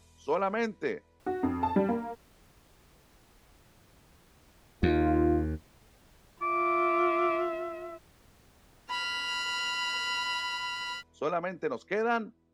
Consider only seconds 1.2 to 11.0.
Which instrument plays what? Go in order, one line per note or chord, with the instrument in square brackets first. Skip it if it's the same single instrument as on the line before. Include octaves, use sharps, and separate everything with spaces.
[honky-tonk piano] F#4
F2
A5
G3
A#3
[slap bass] D#2 [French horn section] D#4 F4
[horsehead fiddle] F4 E5 [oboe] D6
[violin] B5 F6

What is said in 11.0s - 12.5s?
solamente nos quedan